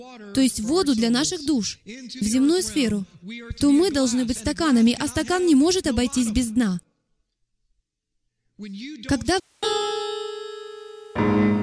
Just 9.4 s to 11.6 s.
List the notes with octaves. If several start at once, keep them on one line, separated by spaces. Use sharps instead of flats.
G#4 A4
A#1 G#2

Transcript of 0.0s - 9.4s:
то есть воду для наших душ, в земную сферу, то мы должны быть стаканами, а стакан не может обойтись без дна. Когда